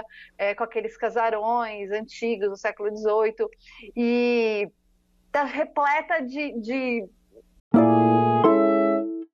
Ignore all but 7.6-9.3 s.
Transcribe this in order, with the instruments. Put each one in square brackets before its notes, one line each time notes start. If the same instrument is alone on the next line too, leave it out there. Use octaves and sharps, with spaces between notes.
[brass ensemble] A#2 A3 G#4 [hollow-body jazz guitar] A#3 E4 D5
[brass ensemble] G#3 C#4 E5 [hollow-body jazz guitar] E4 A4 C6